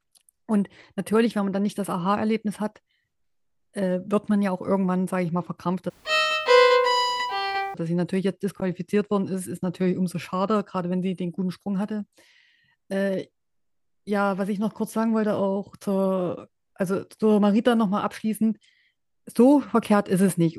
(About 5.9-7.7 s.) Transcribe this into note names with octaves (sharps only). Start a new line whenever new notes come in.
D#5 E6
B4 C5
B5
G4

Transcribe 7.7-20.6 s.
Dass sie natürlich jetzt disqualifiziert worden ist, ist natürlich umso schade, gerade wenn sie den guten Sprung hatte. Äh, ja, was ich noch kurz sagen wollte, auch zur, also zur Marita nochmal abschließend so verkehrt ist es nicht.